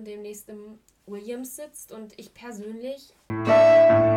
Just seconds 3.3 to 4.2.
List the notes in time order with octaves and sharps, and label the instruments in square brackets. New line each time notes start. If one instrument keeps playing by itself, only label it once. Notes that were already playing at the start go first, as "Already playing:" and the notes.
Already playing: [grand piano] A2
[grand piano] A3 D4 A4 [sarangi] E5
[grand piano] A2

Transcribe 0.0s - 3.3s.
demnächst im Williams sitzt und ich persönlich